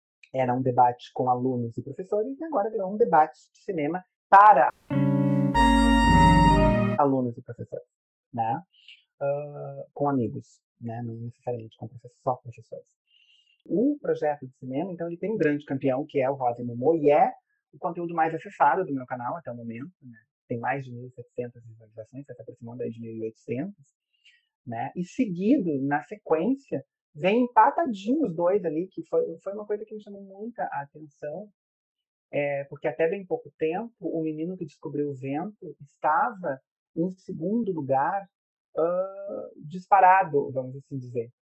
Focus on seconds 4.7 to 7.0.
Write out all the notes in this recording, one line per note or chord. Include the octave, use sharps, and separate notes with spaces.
C#3 G3 C#4 D4
G#1 A#3 C#4 A#5
E2 G2 D3 F#3 C4
A#2 G3 D#5